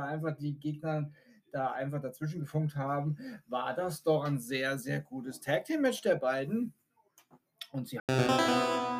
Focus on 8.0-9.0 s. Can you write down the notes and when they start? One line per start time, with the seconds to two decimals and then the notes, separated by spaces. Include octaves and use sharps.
8.09 C3
8.19 B2
8.29 C4
8.39 E4
8.48 B3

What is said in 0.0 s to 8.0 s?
einfach die Gegner da einfach dazwischen gefunkt haben, war das doch ein sehr, sehr gutes Tag Team Match der beiden. Und sie